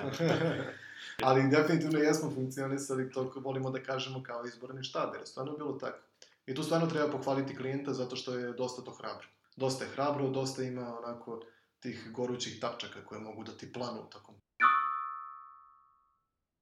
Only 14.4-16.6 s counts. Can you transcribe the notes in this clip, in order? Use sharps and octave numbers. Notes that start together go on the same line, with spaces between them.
C#6 D#6 E6 F#6 A6 D7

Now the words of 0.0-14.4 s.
dobro. Ali definitivno jesmo funkcionisali, toliko volimo da kažemo kao izborni štab, jer je stvarno bilo tako. I tu stvarno treba pohvaliti klijenta zato što je dosta to hrabro. Dosta je hrabro, dosta ima onako tih gorućih tačaka koje mogu da ti planu tokom